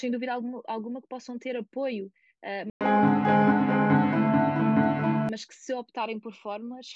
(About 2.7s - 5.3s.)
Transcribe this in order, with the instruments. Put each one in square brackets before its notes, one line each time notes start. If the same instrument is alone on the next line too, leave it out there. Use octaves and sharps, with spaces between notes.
[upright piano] G#3 C4 G#4
D3
G#3 C4 G#4
D3
G#3 C4 G#4
D3
A3 E4
D3
A3 E4
D3
A3 E4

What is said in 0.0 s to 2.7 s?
sem dúvida alguma, alguma que possam ter apoio, uh,